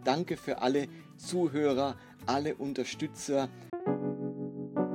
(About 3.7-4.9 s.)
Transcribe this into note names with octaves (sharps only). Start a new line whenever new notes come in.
F4
F#4
C#3 F#3 B3 D4 G#4
F#3 B3 D4